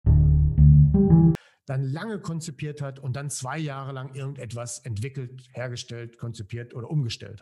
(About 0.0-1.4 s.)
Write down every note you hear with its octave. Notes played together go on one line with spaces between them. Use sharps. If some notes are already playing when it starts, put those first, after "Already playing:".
D1
D2
G3
E3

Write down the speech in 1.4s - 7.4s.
dann lange konzipiert hat und dann zwei Jahre lang irgendetwas entwickelt, hergestellt, konzipiert oder umgestellt